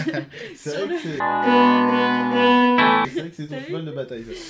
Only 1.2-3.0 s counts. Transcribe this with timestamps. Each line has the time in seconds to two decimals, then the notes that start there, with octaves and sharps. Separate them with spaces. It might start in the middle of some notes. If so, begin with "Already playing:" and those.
Already playing: B2 G#3 D4
1.44 B3
1.89 B3
2.33 B3
2.78 A2 E3 A3 E4